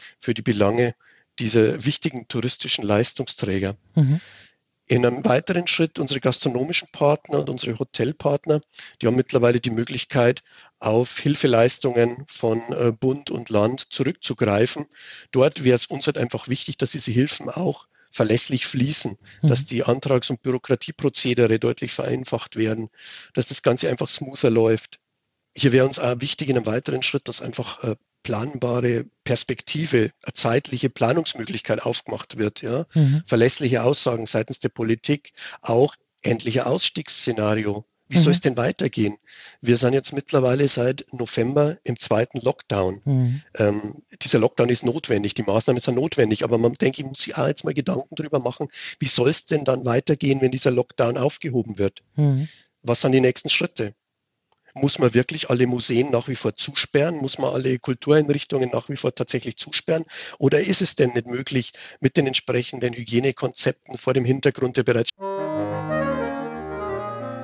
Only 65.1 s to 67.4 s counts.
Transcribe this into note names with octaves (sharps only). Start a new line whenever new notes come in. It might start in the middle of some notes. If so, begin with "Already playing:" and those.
G3
D#3
G#2
D#3
D#2 D#5
C#4 C#5
C5
A#3 A#4
D#3
A#4
D#2
G#3 A#4
G#4
A#2 G4
G#4
A#2
C4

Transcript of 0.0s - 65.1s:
für die Belange dieser wichtigen touristischen Leistungsträger. Mhm. In einem weiteren Schritt unsere gastronomischen Partner und unsere Hotelpartner, die haben mittlerweile die Möglichkeit, auf Hilfeleistungen von äh, Bund und Land zurückzugreifen. Dort wäre es uns halt einfach wichtig, dass diese Hilfen auch verlässlich fließen, mhm. dass die Antrags- und Bürokratieprozedere deutlich vereinfacht werden, dass das Ganze einfach smoother läuft. Hier wäre uns auch wichtig in einem weiteren Schritt, dass einfach äh, planbare Perspektive, eine zeitliche Planungsmöglichkeit aufgemacht wird, ja, mhm. verlässliche Aussagen seitens der Politik, auch endlicher Ausstiegsszenario wie mhm. soll es denn weitergehen? Wir sind jetzt mittlerweile seit November im zweiten Lockdown. Mhm. Ähm, dieser Lockdown ist notwendig, die Maßnahmen sind notwendig, aber man denke, ich muss sich auch jetzt mal Gedanken darüber machen, wie soll es denn dann weitergehen, wenn dieser Lockdown aufgehoben wird? Mhm. Was sind die nächsten Schritte? Muss man wirklich alle Museen nach wie vor zusperren? Muss man alle Kultureinrichtungen nach wie vor tatsächlich zusperren? Oder ist es denn nicht möglich, mit den entsprechenden Hygienekonzepten vor dem Hintergrund der bereits